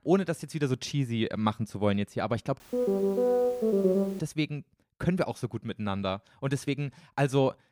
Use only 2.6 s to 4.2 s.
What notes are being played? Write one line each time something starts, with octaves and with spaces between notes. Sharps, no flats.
B3
G3
G3
B3
A3
G3
F#3
G3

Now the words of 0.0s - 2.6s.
ohne das jetzt wieder so cheesy äh, machen zu wollen jetzt hier, aber ich glaube,